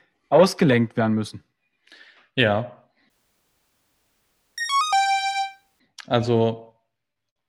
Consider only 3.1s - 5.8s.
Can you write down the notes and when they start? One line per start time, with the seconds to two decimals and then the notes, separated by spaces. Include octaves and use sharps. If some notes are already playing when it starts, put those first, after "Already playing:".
4.58 A#6
4.69 C#6
4.81 D#6
4.93 G5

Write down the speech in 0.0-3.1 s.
ausgelenkt werden müssen. Ja,